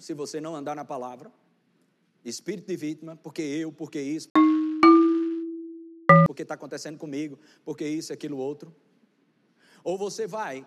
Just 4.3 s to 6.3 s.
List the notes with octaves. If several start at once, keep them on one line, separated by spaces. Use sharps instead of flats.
D#4
E4
E3